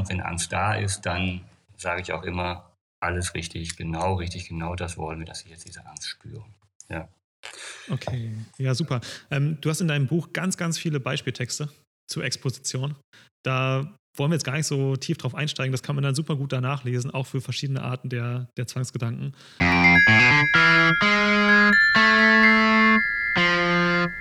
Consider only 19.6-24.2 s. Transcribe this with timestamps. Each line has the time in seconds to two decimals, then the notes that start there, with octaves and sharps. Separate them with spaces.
19.61 F2
19.72 D7
19.84 C7
19.95 G#6
20.08 A2
20.19 B2
20.31 D3
20.54 E3 F6
21.02 G#3
21.49 G#6
21.73 A6
21.96 A3 A6
22.19 B6
22.43 C7
23.37 F3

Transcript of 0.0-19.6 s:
Und wenn Angst da ist, dann sage ich auch immer, alles richtig, genau richtig, genau das wollen wir, dass sie jetzt diese Angst spüren. Ja. Okay, ja, super. Ähm, du hast in deinem Buch ganz, ganz viele Beispieltexte zur Exposition. Da wollen wir jetzt gar nicht so tief drauf einsteigen. Das kann man dann super gut danach lesen, auch für verschiedene Arten der, der Zwangsgedanken.